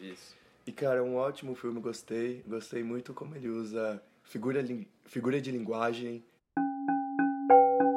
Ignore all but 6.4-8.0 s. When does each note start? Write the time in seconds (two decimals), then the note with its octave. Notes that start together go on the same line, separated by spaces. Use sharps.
6.57 C#4
6.88 C#4
7.19 C#4
7.50 B4 G5
7.80 C#4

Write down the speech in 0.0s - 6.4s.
Isso. E, cara, é um ótimo filme, gostei. Gostei muito como ele usa figura, figura de linguagem,